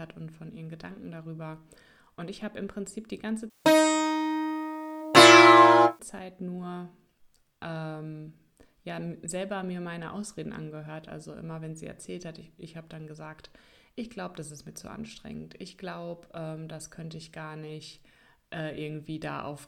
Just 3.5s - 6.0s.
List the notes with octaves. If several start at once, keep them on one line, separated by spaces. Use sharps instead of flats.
D#4
A#2 E4 F4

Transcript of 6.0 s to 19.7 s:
Zeit nur ähm, ja, selber mir meine Ausreden angehört. Also immer, wenn sie erzählt hat, ich, ich habe dann gesagt, ich glaube, das ist mir zu anstrengend. Ich glaube, ähm, das könnte ich gar nicht äh, irgendwie da auf